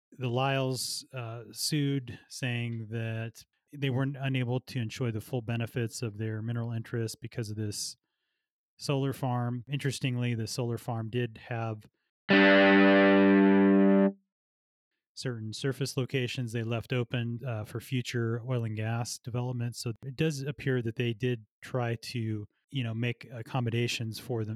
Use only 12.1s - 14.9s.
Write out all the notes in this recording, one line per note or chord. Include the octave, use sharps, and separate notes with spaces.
G3 D4